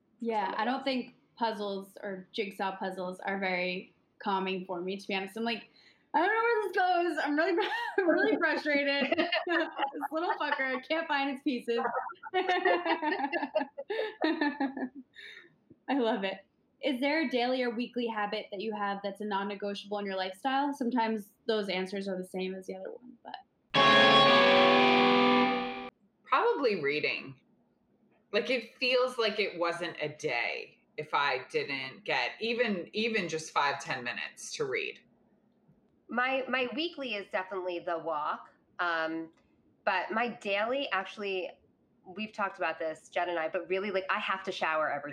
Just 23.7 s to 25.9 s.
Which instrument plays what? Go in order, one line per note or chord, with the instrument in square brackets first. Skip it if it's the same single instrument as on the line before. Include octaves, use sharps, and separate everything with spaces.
[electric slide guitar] C#3 A3 C4 [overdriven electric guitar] C#5
[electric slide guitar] B3 G4